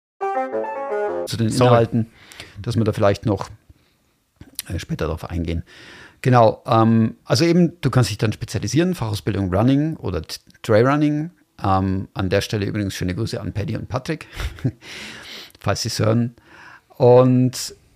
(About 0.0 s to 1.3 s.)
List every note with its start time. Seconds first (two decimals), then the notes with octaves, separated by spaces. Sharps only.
0.21 G4
0.35 C4
0.52 A2
0.64 A5
0.75 C#4
0.89 G#3
1.08 F2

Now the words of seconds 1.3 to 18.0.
zu den Sorry. Inhalten, dass wir da vielleicht noch äh, später darauf eingehen. Genau, ähm, also eben, du kannst dich dann spezialisieren, Fachausbildung Running oder Trailrunning. Ähm, an der Stelle übrigens schöne Grüße an Paddy und Patrick, falls sie es hören. Und